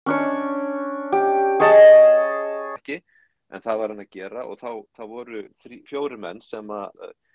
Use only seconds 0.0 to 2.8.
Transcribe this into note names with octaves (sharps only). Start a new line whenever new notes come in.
C#4 D4 C#5
G4
G#4 C#5 D#5 A5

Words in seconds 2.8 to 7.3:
ekki en það var hann að gera og þá, þá voru þrí, fjóri menn sem að, uh,